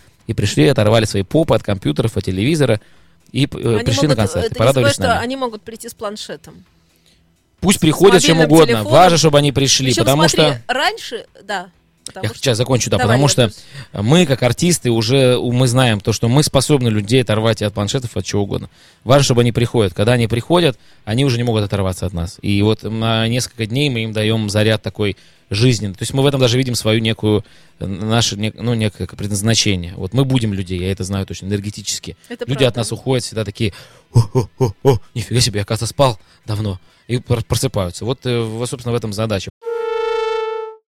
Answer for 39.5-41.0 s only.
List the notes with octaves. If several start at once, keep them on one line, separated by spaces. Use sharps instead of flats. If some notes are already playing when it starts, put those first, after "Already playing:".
A4 A#4